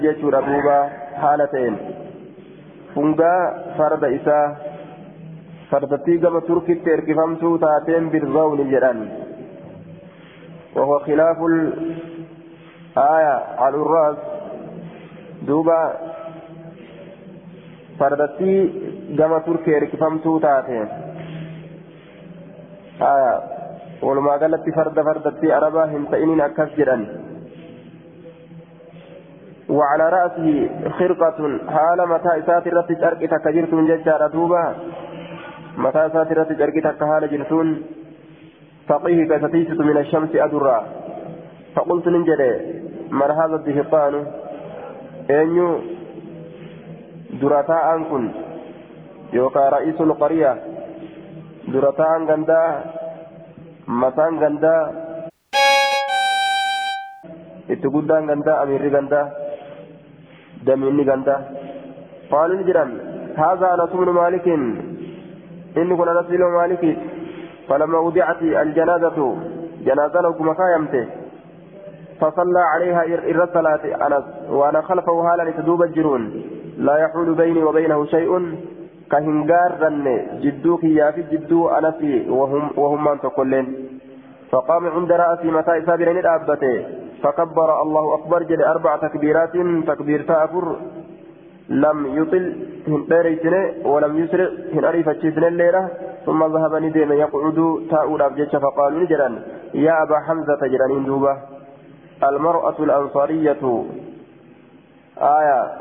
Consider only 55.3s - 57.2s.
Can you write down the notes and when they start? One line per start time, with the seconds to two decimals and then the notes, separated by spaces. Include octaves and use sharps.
55.54 C#5 G#5
56.09 G5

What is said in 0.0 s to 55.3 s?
ججورة دوبا حالتين. فنغا فرد إساء فردتي كما تركت إركفمتو تاتين برزون جران وهو خلاف الآية على الرأس. Duuba fardattii gama turkee hirkifamtuu taate. Walumaa galatti farda fardattii arabaa hin ta'iniin akkas jedhan. وعلى رأسه خرقة حال متى إسات الرت جرك تكجرتون ججارة دوبا متى إسات الرت جرك تكهال جرتون فقيه كستيست من الشمس أدرا فقلت ننجري من هذا الدهقان eenyu dura taa'aan kun yookaan ra'iisul qariyaa dura taa'aan gandaa mataan gandaa